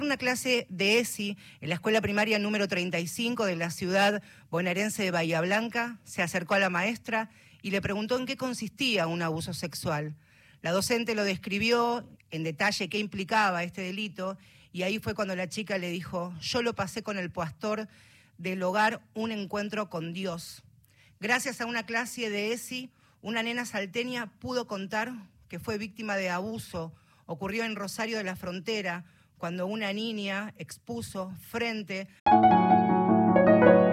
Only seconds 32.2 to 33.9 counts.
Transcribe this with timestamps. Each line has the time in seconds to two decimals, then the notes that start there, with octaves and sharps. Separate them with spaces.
32.26 G#5
32.31 A2 F#5
32.43 F#5
32.50 F#3 G#5
32.70 A2 F#5
32.89 F#3
33.08 A2
33.28 F#3
33.36 C#5
33.47 A2 D#5
33.62 B4
33.65 F#3 C#5